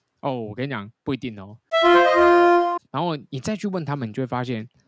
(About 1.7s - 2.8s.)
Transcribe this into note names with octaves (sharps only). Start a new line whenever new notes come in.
E5
F4
C5
D#5
F4